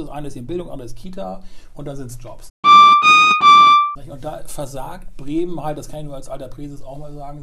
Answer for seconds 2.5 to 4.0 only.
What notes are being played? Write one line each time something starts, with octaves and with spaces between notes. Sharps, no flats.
D6
D#6
D6